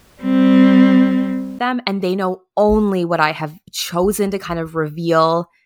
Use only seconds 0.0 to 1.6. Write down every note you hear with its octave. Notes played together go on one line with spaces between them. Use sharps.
G3 C4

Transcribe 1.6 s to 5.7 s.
them, and they know only what I have chosen to kind of reveal